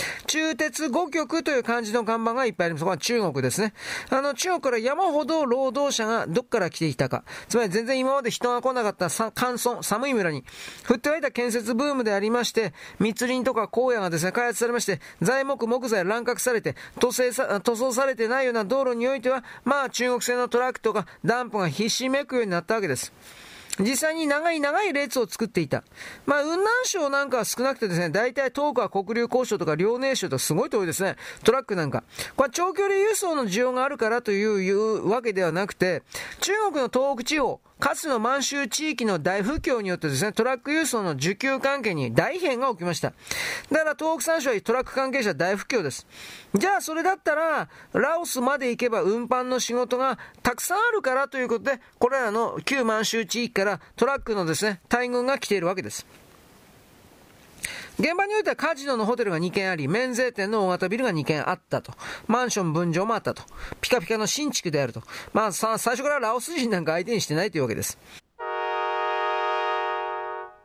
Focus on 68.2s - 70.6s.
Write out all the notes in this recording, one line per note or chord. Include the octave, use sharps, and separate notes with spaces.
F#4 G#4 A#4 D#5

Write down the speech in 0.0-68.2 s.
中鉄5局という漢字の看板がいっぱいあります。そこは中国ですね。あの、中国から山ほど労働者がどっから来ていたか。つまり全然今まで人が来なかった乾燥、寒い村に、降って湧いた建設ブームでありまして、密林とか荒野がですね、開発されまして、材木、木材乱獲されて、塗装さ、塗装されてないような道路においては、まあ中国製のトラックとかダンプがひしめくようになったわけです。実際に長い長い列を作っていた。まあ、雲南省なんかは少なくてですね、大体東は国流交渉とか遼寧省とすごい遠いですね。トラックなんか。これ長距離輸送の需要があるからというわけではなくて、中国の東北地方、かつの満州地域の大不況によってですね、トラック輸送の需給関係に大変が起きました。だから東北三省はトラック関係者大不況です。じゃあそれだったら、ラオスまで行けば運搬の仕事がたくさんあるからということで、これらの旧満州地域からトラックのですね、大群が来ているわけです。現場においてはカジノのホテルが2軒あり、免税店の大型ビルが2軒あったと。マンション分譲もあったと。ピカピカの新築であると。まあさ、最初からラオス人なんか相手にしてないというわけです。